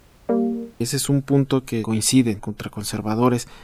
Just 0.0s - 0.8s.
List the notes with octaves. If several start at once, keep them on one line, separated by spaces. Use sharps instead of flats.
G3 A#3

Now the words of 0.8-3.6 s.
ese es un punto que coincide contra conservadores